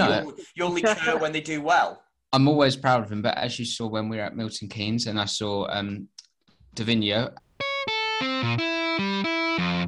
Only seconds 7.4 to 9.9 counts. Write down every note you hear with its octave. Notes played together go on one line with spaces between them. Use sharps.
C#5
A4
C4
A#2
E4
G3
E4
F2